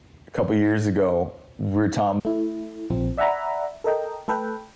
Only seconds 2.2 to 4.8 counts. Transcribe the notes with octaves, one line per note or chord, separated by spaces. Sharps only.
A3 E4
A#1 F3 C4
D5 E5 F#5 G#5 A#5 B5
A4 A#4 D#5 G5
A3 A4 B4 G5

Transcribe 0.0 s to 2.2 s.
a couple years ago. We were talking